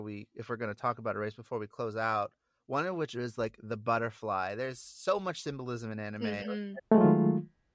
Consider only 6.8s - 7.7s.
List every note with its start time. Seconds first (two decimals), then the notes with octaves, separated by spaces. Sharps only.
6.91 A3
6.95 G#3
6.98 F#3
7.01 F4
7.04 D#3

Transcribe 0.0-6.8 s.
we if we're going to talk about Erased before we close out. One of which is like the butterfly. There's so much symbolism in anime Mhm.